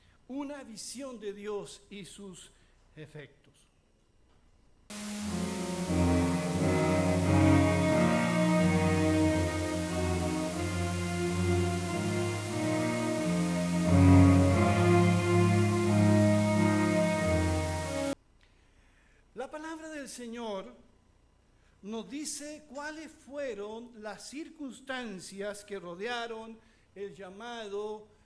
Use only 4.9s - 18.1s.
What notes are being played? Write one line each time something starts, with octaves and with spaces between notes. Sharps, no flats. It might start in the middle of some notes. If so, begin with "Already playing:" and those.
Already playing: G#3
F2 F3 F#3
F2 D#3
F#2 D#3 F3
F#2 C#3 F3 D#4
A#2 F3
F#2 D#3
F2 F3
F2 D#3 F#4
D#4
F#2 F3 F4
F#2 F3
G#2 D#3 F4
A#2 F3 D#4
F2 F3 D#4
F#2 C#3 F3
G#2 F3 F4
G#2 F3
G#2 F3 D#4
G#2 F3
F2 D#3
C#4